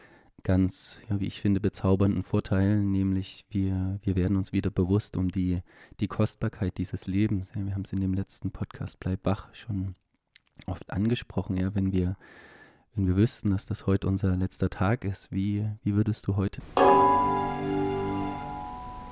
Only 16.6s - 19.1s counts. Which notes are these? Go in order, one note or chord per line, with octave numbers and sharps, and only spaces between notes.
G2 D3 G3 B3 C#4 G4 F5 G#5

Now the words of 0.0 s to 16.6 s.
ganz, ja, wie ich finde, bezaubernden Vorteil, nämlich wir, wir werden uns wieder bewusst um die, die Kostbarkeit dieses Lebens. Ja, wir haben es in dem letzten Podcast Bleib wach schon oft angesprochen, ja, wenn wir, wenn wir wüssten, dass das heute unser letzter Tag ist, wie, wie würdest du heute